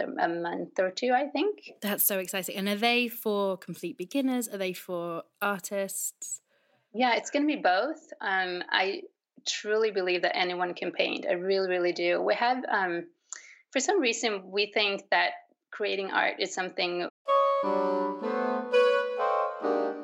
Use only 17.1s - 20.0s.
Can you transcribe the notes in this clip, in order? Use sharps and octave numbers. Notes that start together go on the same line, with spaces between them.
C#5 D#5
F#3 G3 D4 B5
A3 B3 C5
B4 C#5
A4 C5 C#5 D#5 F5 G5
G#3 A#3 D4 D#4 F#4 G4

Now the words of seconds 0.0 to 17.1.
a, month or two, I think. That's so exciting. And are they for complete beginners? Are they for artists? Yeah, it's going to be both. Um, I truly believe that anyone can paint. I really, really do. We have, um, for some reason, we think that creating art is something